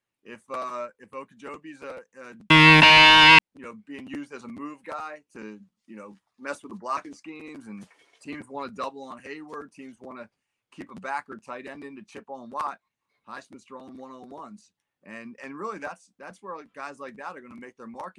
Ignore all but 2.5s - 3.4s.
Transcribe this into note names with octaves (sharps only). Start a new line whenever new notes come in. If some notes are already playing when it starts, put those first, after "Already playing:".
Already playing: D#3
D#3